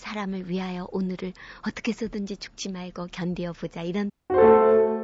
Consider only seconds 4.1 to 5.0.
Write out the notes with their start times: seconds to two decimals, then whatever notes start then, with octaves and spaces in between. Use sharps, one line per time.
4.30 F#4
4.34 C5
4.38 A4
4.42 A3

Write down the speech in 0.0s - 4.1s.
사람을 위하여 오늘을 어떻게 해서든지 죽지 말고 견디어 보자 이런